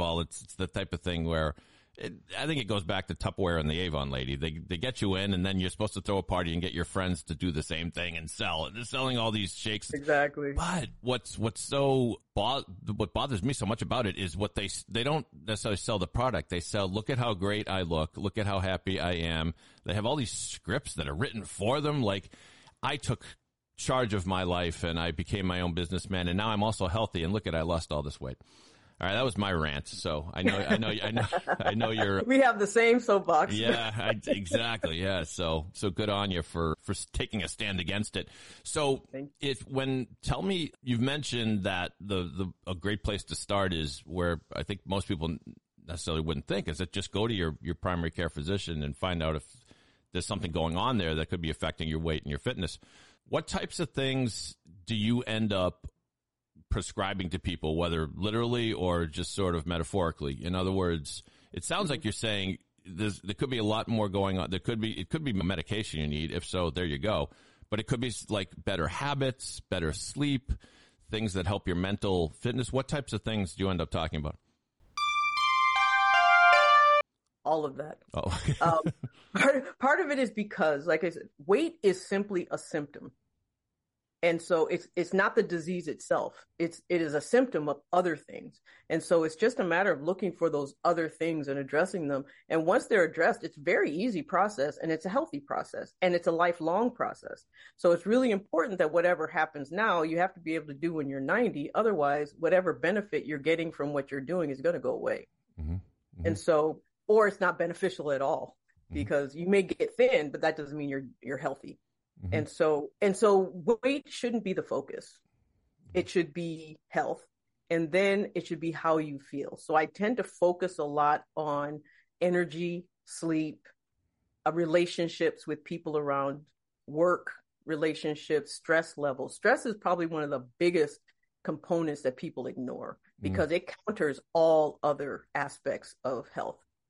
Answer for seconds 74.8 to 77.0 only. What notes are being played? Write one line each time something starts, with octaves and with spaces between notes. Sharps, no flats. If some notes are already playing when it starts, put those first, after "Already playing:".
D6
C6
G5
F5
D5